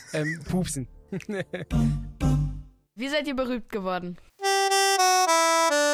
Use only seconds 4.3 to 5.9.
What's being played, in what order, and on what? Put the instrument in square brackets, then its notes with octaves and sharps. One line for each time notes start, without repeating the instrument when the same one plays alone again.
[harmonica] G4
G4
F#4
E4
D4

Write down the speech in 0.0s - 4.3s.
Ähm, pupsen. Wie seid ihr berühmt geworden?